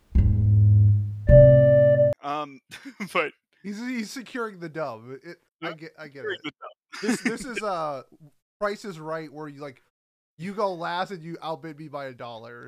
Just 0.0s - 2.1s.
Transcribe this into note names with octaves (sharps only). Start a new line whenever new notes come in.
E2 G#2
A2 C3 D5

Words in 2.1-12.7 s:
Um, but he's, he's securing the dub. It, I get I get it. This this is uh Price is Right where you like you go last and you outbid me by a dollar.